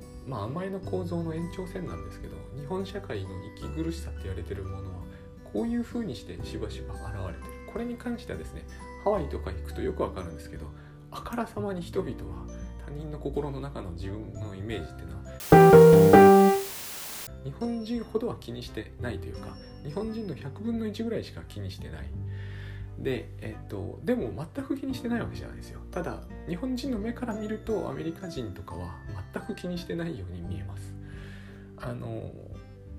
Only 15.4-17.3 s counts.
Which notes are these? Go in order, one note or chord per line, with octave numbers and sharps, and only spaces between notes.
E3 G4
E3 A#4
G2
G3 G4